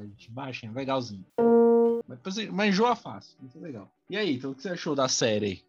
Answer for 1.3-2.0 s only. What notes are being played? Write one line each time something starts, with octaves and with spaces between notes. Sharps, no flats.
A#3